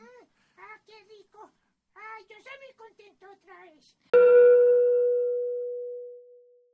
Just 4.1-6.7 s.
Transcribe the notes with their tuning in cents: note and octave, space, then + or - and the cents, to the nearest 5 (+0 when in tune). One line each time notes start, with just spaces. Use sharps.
B4 -20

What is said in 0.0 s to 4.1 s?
Ah, qué rico. Ay, yo soy muy contento otra vez.